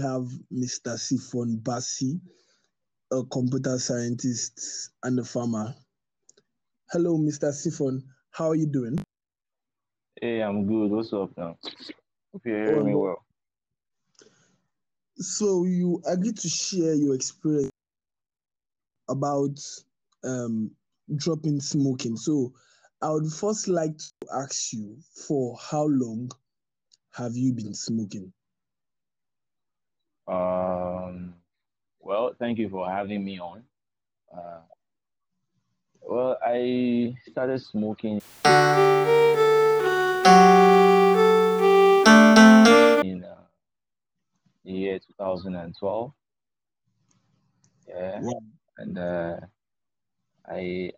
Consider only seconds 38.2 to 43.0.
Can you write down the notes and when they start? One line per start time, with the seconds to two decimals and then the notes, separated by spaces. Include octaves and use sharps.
38.45 D3 F#4
38.75 G4
39.06 A#4
39.36 A4
39.81 F#4
40.25 F#3 G4
41.15 A4
41.61 G4
42.06 A3 D4
42.35 A3 C4
42.65 A#3 D4